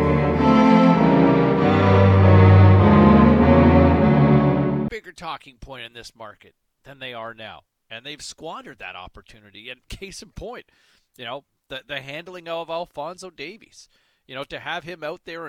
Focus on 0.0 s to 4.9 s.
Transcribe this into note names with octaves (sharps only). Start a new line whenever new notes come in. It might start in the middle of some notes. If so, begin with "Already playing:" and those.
Already playing: D#2 D3 F#3
F3 A3 C4 E4 A4
C#2 C#3 E3 G3 A#3
G2 D#3 G3 B3
G2 D#3 F#3
D#2 D3 F3 G#3
E2 C#3 F#3 A#3
D2 C#3 F#3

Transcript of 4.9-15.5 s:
bigger talking point in this market than they are now. And they've squandered that opportunity. And case in point, you know, the the handling of Alphonso Davies. You know, to have him out there